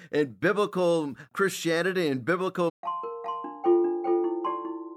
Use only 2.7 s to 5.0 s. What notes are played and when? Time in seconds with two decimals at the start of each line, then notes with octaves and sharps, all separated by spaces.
2.83 F5 A5 C6
3.03 A#4
3.24 F5 A5 C6
3.44 D4
3.64 F4 A4 C5 G5
3.84 D4
4.04 F4 A4 C5 G5
4.24 E4
4.44 G4 D5 A5 C6
4.65 E4